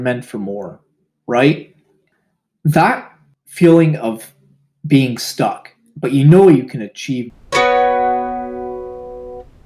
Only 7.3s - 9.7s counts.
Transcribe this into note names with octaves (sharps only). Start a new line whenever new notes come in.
B3 F#4 B4 C#5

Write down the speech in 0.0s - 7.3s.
meant for more, right? That feeling of being stuck, but you know you can achieve